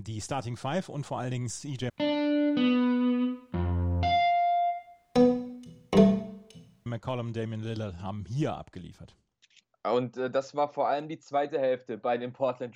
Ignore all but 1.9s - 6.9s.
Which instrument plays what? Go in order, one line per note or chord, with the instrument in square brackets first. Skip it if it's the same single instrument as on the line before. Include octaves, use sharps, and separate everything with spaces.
[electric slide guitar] D4
B3
F2
F5
[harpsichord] B3
G2 A3